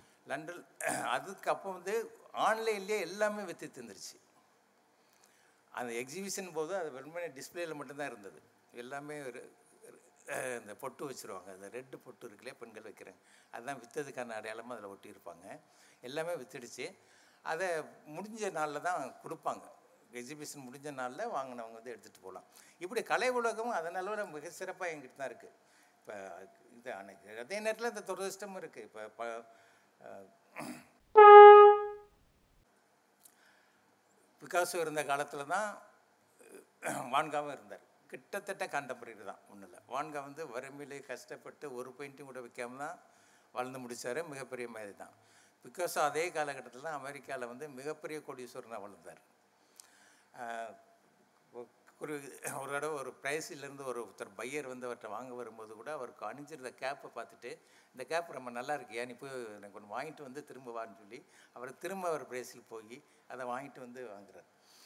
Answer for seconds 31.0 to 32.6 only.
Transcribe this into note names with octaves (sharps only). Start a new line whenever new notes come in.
G#4